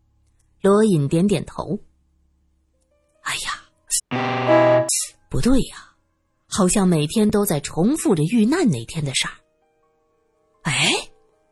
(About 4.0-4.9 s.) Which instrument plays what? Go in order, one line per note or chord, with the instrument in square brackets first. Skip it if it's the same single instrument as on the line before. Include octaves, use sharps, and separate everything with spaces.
[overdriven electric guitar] B2 G4
[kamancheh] E4 G#5 [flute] D#5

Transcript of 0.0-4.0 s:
罗隐点点头：“哎呀，